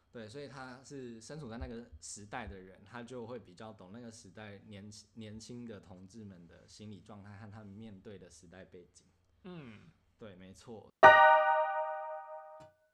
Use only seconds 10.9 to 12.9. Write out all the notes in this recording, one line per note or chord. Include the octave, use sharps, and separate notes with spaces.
D#5 G5 A#5 D6 F#6 A#6